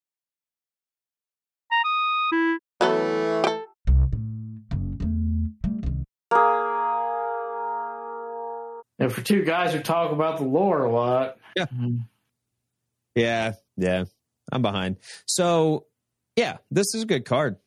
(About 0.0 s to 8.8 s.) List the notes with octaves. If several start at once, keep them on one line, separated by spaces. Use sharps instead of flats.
A#5
D#6
E4
E3 F#3 A3 B3 A4
G4 A4
C2
A2
F#1 C#3
E2 A3
G3 A3
C2 D#3
A#3 G#4